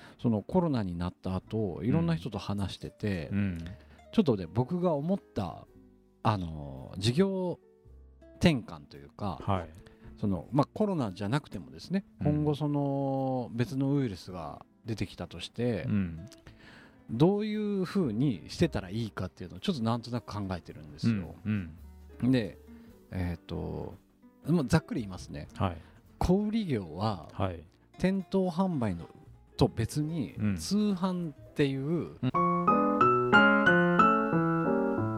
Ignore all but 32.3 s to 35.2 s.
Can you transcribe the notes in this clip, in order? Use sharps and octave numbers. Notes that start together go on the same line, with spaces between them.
F3 C#6
G#3 B3 D4 D#6
B2 E6
G#3 C#4 F6
F3 F#6
A3 C#4 E6
E3
G3 A#3 C#4
A2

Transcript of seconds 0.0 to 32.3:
そのコロナになった後いろんな人と話してて、ちょっとね僕が思ったあの事業転換というか、はい、そのまあ、コロナじゃなくてもですね、うん、今後その別のウイルスが出てきたとして、うん、どういうふうにしてたらいいかっていうのをちょっとなんとなく考えてるんですよ。うんで、えっ、ー、とざっくり言いますね、はい、小売業は、はい、店頭販売のと別に通販っていう